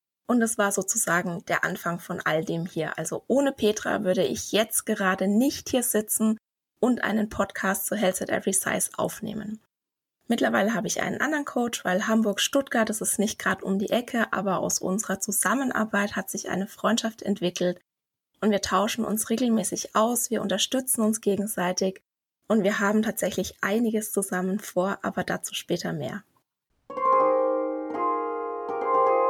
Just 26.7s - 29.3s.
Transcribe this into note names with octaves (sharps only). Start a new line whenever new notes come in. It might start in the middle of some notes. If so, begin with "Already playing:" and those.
C#5
C5
A#4
G#4
D#4 G4
F4 G#4 A#4
G4 A#4
G#4 C5
G4 A#4
F4 G#4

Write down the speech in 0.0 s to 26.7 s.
Und das war sozusagen der Anfang von all dem hier. Also ohne Petra würde ich jetzt gerade nicht hier sitzen und einen Podcast zu Health at Every Size aufnehmen. Mittlerweile habe ich einen anderen Coach, weil Hamburg-Stuttgart, das ist nicht gerade um die Ecke, aber aus unserer Zusammenarbeit hat sich eine Freundschaft entwickelt und wir tauschen uns regelmäßig aus, wir unterstützen uns gegenseitig und wir haben tatsächlich einiges zusammen vor, aber dazu später mehr.